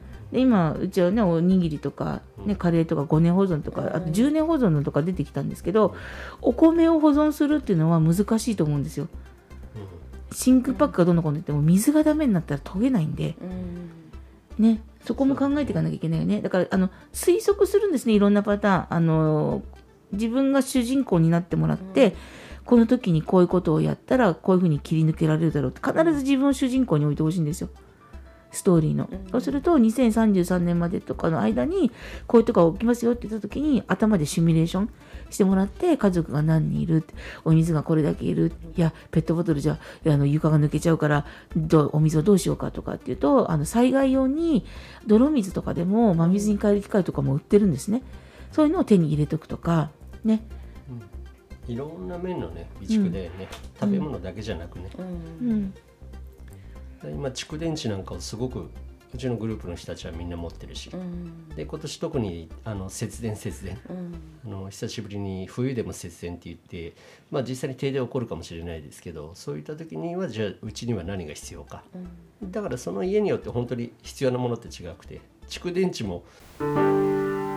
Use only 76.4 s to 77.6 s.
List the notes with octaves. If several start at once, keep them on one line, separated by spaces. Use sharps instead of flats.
D3
G3 D4 G4